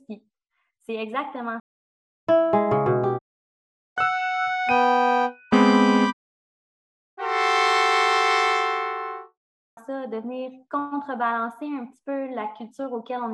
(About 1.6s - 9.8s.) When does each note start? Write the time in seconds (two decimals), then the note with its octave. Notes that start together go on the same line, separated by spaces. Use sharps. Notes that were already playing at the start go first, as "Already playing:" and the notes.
2.28 E4
2.53 G#3
2.71 C#3
2.86 B2
3.03 G4
3.98 F#5 E6 F#6
4.69 B3 G5 D#7
5.52 G#3 B3 C4 B5 D6 G6
7.21 F#4 G4 A4 C6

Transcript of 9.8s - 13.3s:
ça, de venir contrebalancer un petit peu la culture auquel on